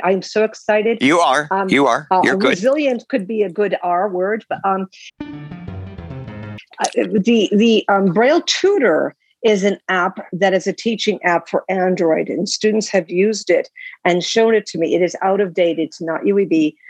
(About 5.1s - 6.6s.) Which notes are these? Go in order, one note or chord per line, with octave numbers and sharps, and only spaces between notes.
D4
D3
F3
F#2
G3
E2
C3
G#2
G#2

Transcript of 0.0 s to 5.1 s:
I'm so excited. You are. Um, you are. Uh, You're good. Resilient could be a good R word, but um,